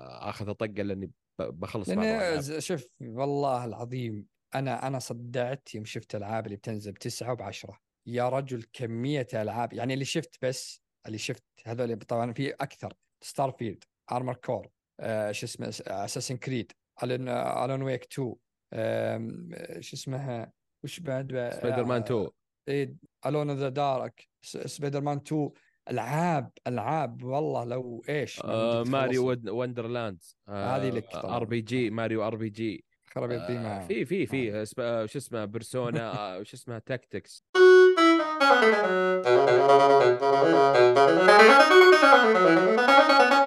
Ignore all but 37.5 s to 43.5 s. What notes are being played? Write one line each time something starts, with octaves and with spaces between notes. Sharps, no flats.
F#4
E4
D#4
C#4
B3
A3
G#3
F#3
B2
C#3
B2
C#3
C#3
C#3
C#3
B2
C#3
C#3
E3
C#3
B2
C#3
E3
F#3
G#3
A3
C#4
D#4
F#4
F#4
D#4
C#4
B3
A3
F#3
E3
F#3
A3
B3
C#4
D#4
C#4
B3
C#4